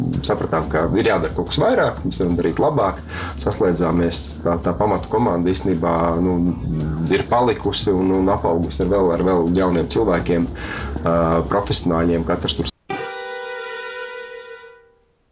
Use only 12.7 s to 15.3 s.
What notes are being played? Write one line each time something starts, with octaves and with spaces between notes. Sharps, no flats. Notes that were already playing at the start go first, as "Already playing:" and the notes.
G4 A#4 B4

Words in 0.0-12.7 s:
sapratām, ka ir jādara kaut kas vairāk, mēs varam darīt labāk. Saslēdzāmies, tā, tā pamatu komanda īstenībā nu, ir palikusi un, un apaugusi ar vēl, ar vēl jauniem cilvēkiem, uh, profesionāļiem, katrs tur